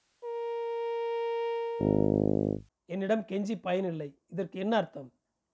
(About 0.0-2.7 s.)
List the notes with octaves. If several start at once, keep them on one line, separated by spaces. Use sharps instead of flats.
A#4
G#1